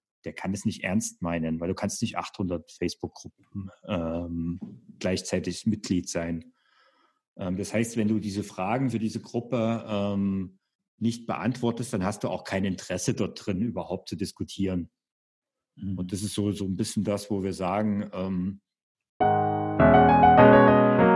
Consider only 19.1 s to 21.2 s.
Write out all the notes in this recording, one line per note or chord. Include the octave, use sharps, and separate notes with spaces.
G#2 D#3 G#3 F#5
E2 B2 G#3 C#4 E5
F#5
G#5
F#5
B2 G#3 C#4 D#5
C#5
D#5
F#3 A#3